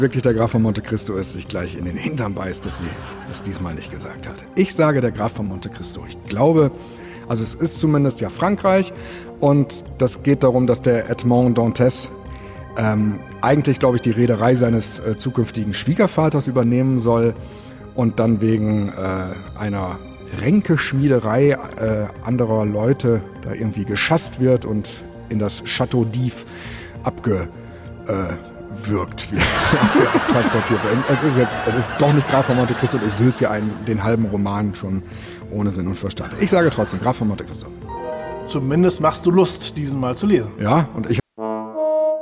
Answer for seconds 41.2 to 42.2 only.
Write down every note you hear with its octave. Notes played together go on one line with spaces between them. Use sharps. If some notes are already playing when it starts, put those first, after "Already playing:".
A2
D#4